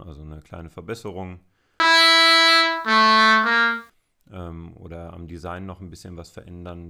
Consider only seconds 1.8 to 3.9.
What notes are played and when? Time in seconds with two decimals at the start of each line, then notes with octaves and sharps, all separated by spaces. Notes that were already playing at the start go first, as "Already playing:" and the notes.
Already playing: E4
2.86 A3
3.44 A#3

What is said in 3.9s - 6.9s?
ähm, oder am Design noch ein bisschen was verändern,